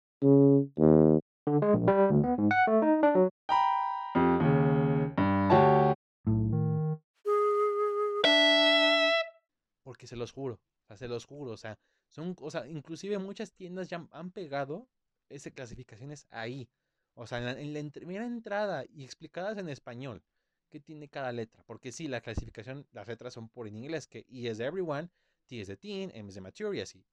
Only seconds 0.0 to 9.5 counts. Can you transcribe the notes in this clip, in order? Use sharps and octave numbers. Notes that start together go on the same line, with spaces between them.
C#3
D#2
D3
G#3
A#1
G3
D2
B3
G#2
F#5
A3
D#4
D4
F#3
G5 A#5 B5
F2 G4
D#2 C#3
G2
D2 F#4 G4 C#5 A5
B1 A2
D#3
G#4
D4 E5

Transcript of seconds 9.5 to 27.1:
Porque se los juro. O sea, se los juro. O sea, son, o sea, inclusive muchas tiendas ya han pegado esas clasificaciones ahí. O sea, en la, primera entrada y explicadas en español. ¿Qué tiene cada letra? Porque sí, la clasificación, las letras son por en inglés, que E es de everyone, T es de teen, M es de mature y así.